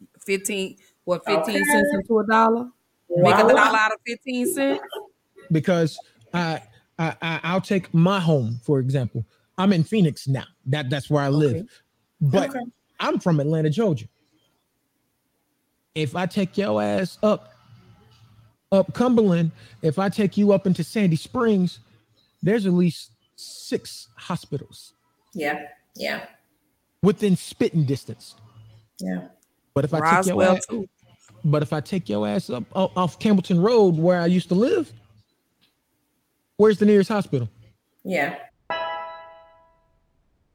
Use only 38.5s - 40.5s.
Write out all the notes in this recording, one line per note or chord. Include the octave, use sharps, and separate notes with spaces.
E5 G#5 B5 E6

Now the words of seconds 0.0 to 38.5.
fifteen. What fifteen Okay. cents into a dollar? Make a dollar out of fifteen cents. because I, I, I I'll take my home for example. I'm in Phoenix now. That that's where I live, but I'm from Atlanta, Georgia. If I take your ass up, up Cumberland, if I take you up into Sandy Springs, there's at least six hospitals Yeah, yeah, within spitting distance. yeah. But if I take your ass, too. but if I take your ass up off Campbellton Road where I used to live, where's the nearest hospital? Yeah.